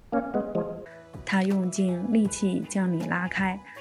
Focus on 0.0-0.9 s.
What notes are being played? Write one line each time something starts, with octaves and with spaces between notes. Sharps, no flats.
A#3 C#4
G#3 B3
F3 G#3